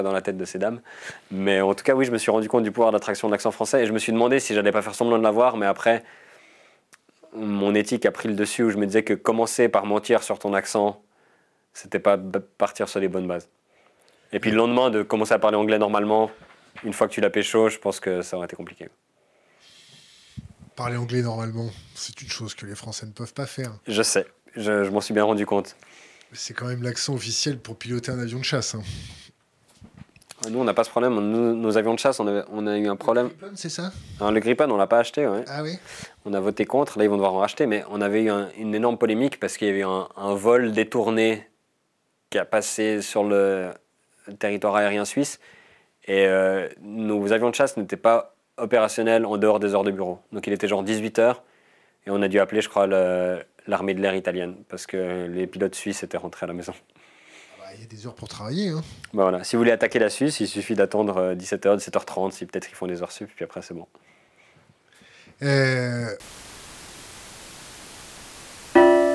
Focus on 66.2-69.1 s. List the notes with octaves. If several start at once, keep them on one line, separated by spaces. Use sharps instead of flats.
C#4 F4 D5 E5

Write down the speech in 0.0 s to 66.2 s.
dans la tête de ces dames. Mais en tout cas, oui, je me suis rendu compte du pouvoir d'attraction de l'accent français, et je me suis demandé si j'allais pas faire semblant de l'avoir, mais après mon éthique a pris le dessus où je me disais que commencer par mentir sur ton accent, c'était pas partir sur les bonnes bases. Et puis le lendemain, de commencer à parler anglais normalement, une fois que tu l'as pécho, je pense que ça aurait été compliqué. Parler anglais normalement, c'est une chose que les Français ne peuvent pas faire. Je sais, je, m'en suis bien rendu compte. C'est quand même l'accent officiel pour piloter un avion de chasse. Hein. Nous, on n'a pas ce problème. nos avions de chasse, on, on a eu un problème. Le Gripen, c'est ça Le Gripen, on l'a pas acheté. Ouais. Ah oui On a voté contre. Là, ils vont devoir en racheter. Mais on avait eu une énorme polémique parce qu'il y avait eu un, vol détourné qui a passé sur le territoire aérien suisse. Et euh, nos avions de chasse n'étaient pas opérationnels en dehors des heures de bureau. Donc il était genre 18 heures. Et on a dû appeler, je crois, l'armée de l'air italienne parce que les pilotes suisses étaient rentrés à la maison y a des heures pour travailler. Hein. Bah voilà. Si vous voulez attaquer la Suisse, il suffit d'attendre 17h, euh, 17h30, si peut-être ils font des heures sup, puis après c'est bon. Euh,